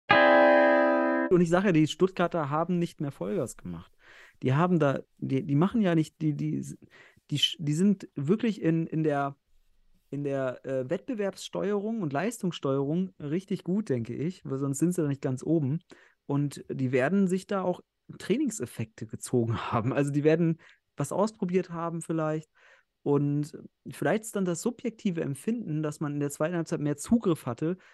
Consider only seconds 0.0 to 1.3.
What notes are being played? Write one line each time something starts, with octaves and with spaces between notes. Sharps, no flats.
C4 E4 G#4 D5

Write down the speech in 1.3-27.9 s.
Und ich sage ja, die Stuttgarter haben nicht mehr Vollgas gemacht. Die haben da, die, die machen ja nicht, die, die, die, die sind wirklich in, in der, in der äh, Wettbewerbssteuerung und Leistungssteuerung richtig gut, denke ich, weil sonst sind sie da nicht ganz oben. Und die werden sich da auch Trainingseffekte gezogen haben. Also die werden was ausprobiert haben vielleicht. Und vielleicht ist dann das subjektive Empfinden, dass man in der zweiten Halbzeit mehr Zugriff hatte,